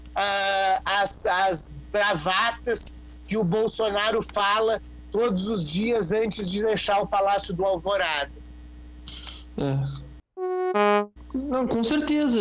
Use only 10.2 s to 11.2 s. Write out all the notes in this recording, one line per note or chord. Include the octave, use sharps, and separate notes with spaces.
F#4
G#3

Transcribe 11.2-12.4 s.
não, com certeza.